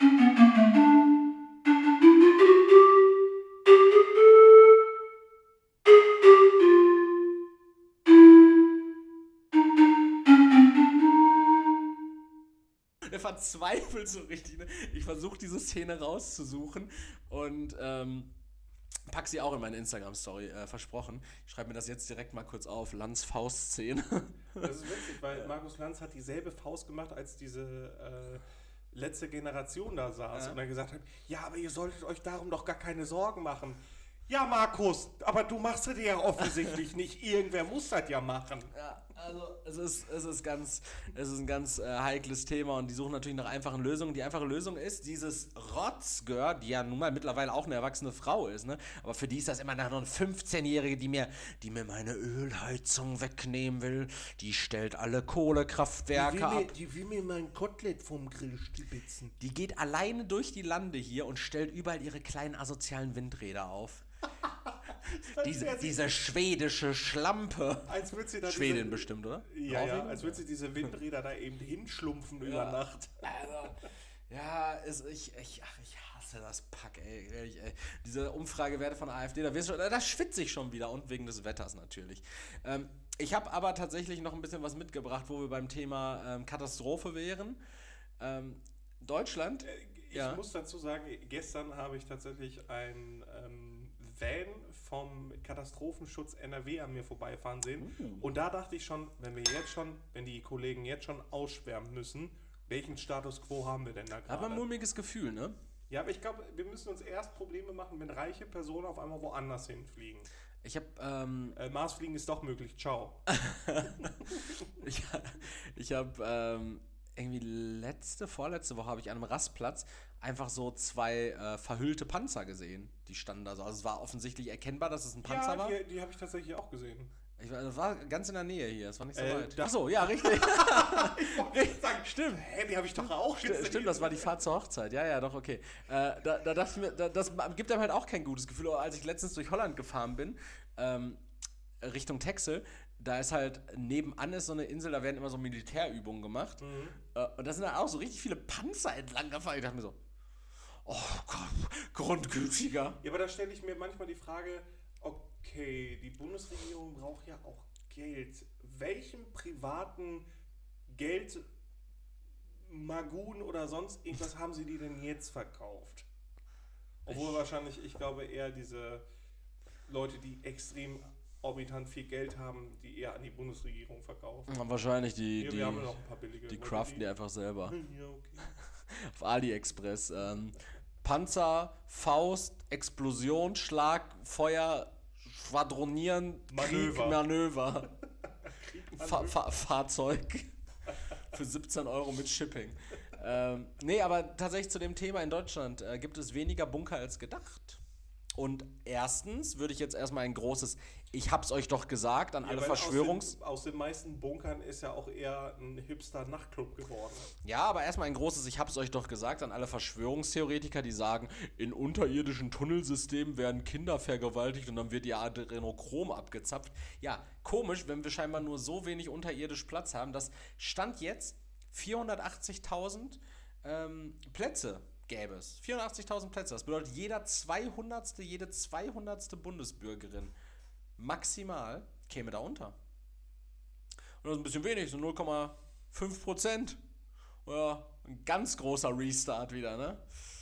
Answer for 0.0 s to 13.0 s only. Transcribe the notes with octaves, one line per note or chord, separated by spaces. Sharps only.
C#4
B3
A#3
A3
D4
D4
D4
E4
F4
G4
F#4
G4
G4
G#4
A4
G#4
G4
F4
E4
D#4
D#4
C#4
C4
D4
D#4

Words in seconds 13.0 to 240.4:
Er verzweifelt so richtig. Ne? Ich versuche diese Szene rauszusuchen und ähm, pack sie auch in meine Instagram-Story, äh, versprochen. Ich schreibe mir das jetzt direkt mal kurz auf. Lanz Faust-Szene. das ist witzig, weil Markus Lanz hat dieselbe Faust gemacht, als diese. Äh letzte Generation da saß ja. und dann gesagt hat, ja, aber ihr solltet euch darum doch gar keine Sorgen machen. Ja, Markus, aber du machst es ja offensichtlich nicht. Irgendwer muss das ja machen. Ja, also es ist, es ist, ganz, es ist ein ganz äh, heikles Thema und die suchen natürlich nach einfachen Lösungen. Die einfache Lösung ist, dieses Rotzgör, die ja nun mal mittlerweile auch eine erwachsene Frau ist, ne? aber für die ist das immer noch eine 15-Jährige, die mir, die mir meine Ölheizung wegnehmen will. Die stellt alle Kohlekraftwerke die ab. Mir, die will mir mein Kotelett vom Grill stibitzen. Die geht alleine durch die Lande hier und stellt überall ihre kleinen asozialen Windräder auf. diese, diese schwedische Schlampe. Als würde sie da Schwedin diese, bestimmt, oder? Ja, ja, als würde sie diese Windräder da eben hinschlumpfen ja. über Nacht. Also, ja, ist, ich, ich, ach, ich hasse das Pack, ey, ehrlich, ey. Diese Umfragewerte von AfD, da, da schwitze ich schon wieder und wegen des Wetters natürlich. Ähm, ich habe aber tatsächlich noch ein bisschen was mitgebracht, wo wir beim Thema ähm, Katastrophe wären. Ähm, Deutschland. Äh, ich ja. muss dazu sagen, gestern habe ich tatsächlich ein ähm, Van vom Katastrophenschutz NRW an mir vorbeifahren sehen. Mhm. Und da dachte ich schon, wenn wir jetzt schon, wenn die Kollegen jetzt schon ausschwärmen müssen, welchen Status quo haben wir denn da gerade? Aber ein mulmiges Gefühl, ne? Ja, aber ich glaube, wir müssen uns erst Probleme machen, wenn reiche Personen auf einmal woanders hinfliegen. Ich habe ähm, äh, Marsfliegen ist doch möglich. Ciao. ich ich habe ähm, irgendwie letzte, vorletzte Woche habe ich an einem Rastplatz einfach so zwei äh, verhüllte Panzer gesehen. Die standen da so. Also es war offensichtlich erkennbar, dass es ein Panzer ja, war. Die, die habe ich tatsächlich auch gesehen. Ich war, das war ganz in der Nähe hier, das war nicht so äh, weit. Achso, ja, richtig. ich sagen, stimmt. Hä, die habe ich doch auch gesehen. Stimmt, das war die Fahrt zur Hochzeit. Ja, ja, doch, okay. Äh, da, da dachte mir, da, das gibt einem halt auch kein gutes Gefühl. Als ich letztens durch Holland gefahren bin, ähm, Richtung Texel, da ist halt nebenan ist so eine Insel, da werden immer so Militärübungen gemacht. Mhm. Äh, und da sind dann auch so richtig viele Panzer entlang gefahren. Ich dachte mir so, oh Gott, grundgültiger. Ja, aber da stelle ich mir manchmal die Frage, okay, die Bundesregierung braucht ja auch Geld. Welchem privaten Geld Magun oder sonst irgendwas haben sie die denn jetzt verkauft? Obwohl ich wahrscheinlich, ich glaube, eher diese Leute, die extrem orbitant viel Geld haben, die eher an die Bundesregierung verkaufen. Ja, wahrscheinlich die, die, billige. Die craften die, die einfach selber. Ja, okay. Auf AliExpress. Ähm, Panzer, Faust, Explosion, Schlag, Feuer, Schwadronieren, Manöver. Krieg, Manöver. Fa Fa Fahrzeug. Für 17 Euro mit Shipping. ähm, nee, aber tatsächlich zu dem Thema in Deutschland äh, gibt es weniger Bunker als gedacht. Und erstens würde ich jetzt erstmal ein großes Ich hab's euch doch gesagt an ja, alle Verschwörungs. Aus den, aus den, meisten Bunkern ist ja auch eher ein hipster Nachtclub geworden. Ja, aber erstmal ein großes Ich hab's euch doch gesagt an alle Verschwörungstheoretiker, die sagen, in unterirdischen Tunnelsystemen werden Kinder vergewaltigt und dann wird ihr Adrenochrom abgezapft. Ja, komisch, wenn wir scheinbar nur so wenig unterirdisch Platz haben. Das stand jetzt 480.000 ähm, Plätze gäbe es. 84.000 Plätze. Das bedeutet, jeder 200. jede 200. Bundesbürgerin maximal käme da unter. Und das ist ein bisschen wenig, so 0,5 Prozent. Ja, ein ganz großer Restart wieder, ne?